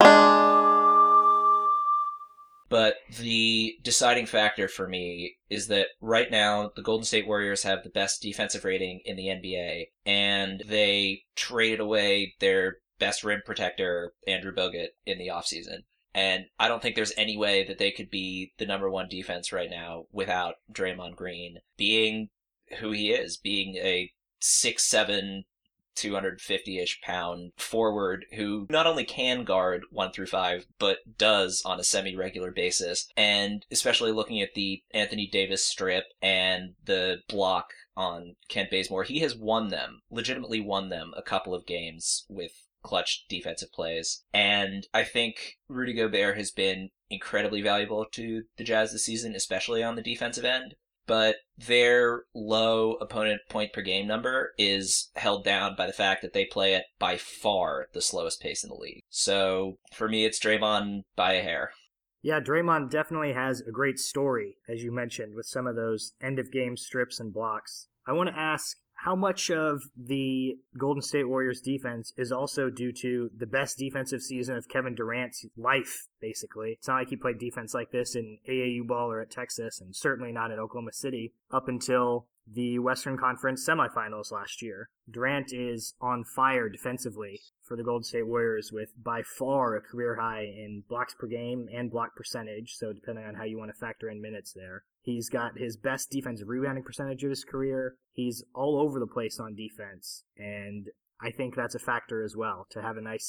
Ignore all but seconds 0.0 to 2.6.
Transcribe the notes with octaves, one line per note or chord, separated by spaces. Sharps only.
G#3 D4 D6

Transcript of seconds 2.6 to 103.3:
But the deciding factor for me is that right now the Golden State Warriors have the best defensive rating in the NBA and they traded away their best rim protector, Andrew Bogut, in the offseason. And I don't think there's any way that they could be the number one defense right now without Draymond Green being who he is, being a six seven 250-ish pound forward who not only can guard one through five, but does on a semi-regular basis. And especially looking at the Anthony Davis strip and the block on Kent Bazemore, he has won them, legitimately won them a couple of games with clutch defensive plays. And I think Rudy Gobert has been incredibly valuable to the Jazz this season, especially on the defensive end but their low opponent point per game number is held down by the fact that they play at by far the slowest pace in the league. So for me, it's Draymond by a hair. Yeah, Draymond definitely has a great story, as you mentioned, with some of those end of game strips and blocks. I want to ask how much of the Golden State Warriors defense is also due to the best defensive season of Kevin Durant's life, basically. It's not like he played defense like this in AAU ball or at Texas, and certainly not in Oklahoma City up until the Western Conference semifinals last year. Durant is on fire defensively for the Golden State Warriors with by far a career high in blocks per game and block percentage, so depending on how you want to factor in minutes there. He's got his best defensive rebounding percentage of his career. He's all over the place on defense, and I think that's a factor as well to have a nice